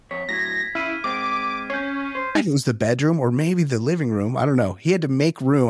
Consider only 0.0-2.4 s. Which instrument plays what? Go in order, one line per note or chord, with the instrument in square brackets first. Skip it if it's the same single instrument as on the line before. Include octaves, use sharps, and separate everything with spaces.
[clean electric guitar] F2 C#5 [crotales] B6
[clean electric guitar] A2 F#3 [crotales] G#6 B6 [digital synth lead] A#6
[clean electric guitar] C#3 [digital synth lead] E4 [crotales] F6 D#7
[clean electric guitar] G#3 C4 [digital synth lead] D6
[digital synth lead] C#4 [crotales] G6 C7
[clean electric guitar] C5